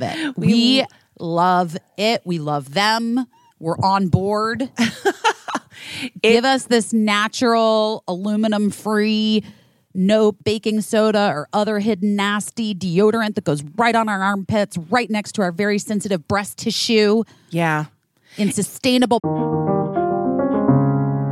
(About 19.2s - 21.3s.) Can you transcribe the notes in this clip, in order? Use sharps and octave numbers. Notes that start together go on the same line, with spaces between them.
D#3
A#3
D#3
G3
G3
F4
G3
C4
C#4
G#3
C#3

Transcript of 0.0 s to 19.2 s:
it. We- We, love it. We love them. We're on board. Give us this natural, aluminum free, no baking soda or other hidden nasty deodorant that goes right on our armpits, right next to our very sensitive breast tissue. yeah. in sustainable